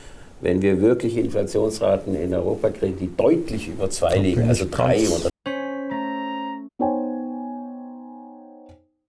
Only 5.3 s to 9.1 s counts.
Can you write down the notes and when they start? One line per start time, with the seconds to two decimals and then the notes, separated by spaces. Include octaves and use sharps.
5.46 C#4 C5 C#5 B6
5.91 A3 A#5
6.79 B3 D#4 C5 C#5 G5 G#5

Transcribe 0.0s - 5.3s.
wenn wir wirklich Inflationsraten in Europa kriegen, die deutlich über zwei liegen, also drei oder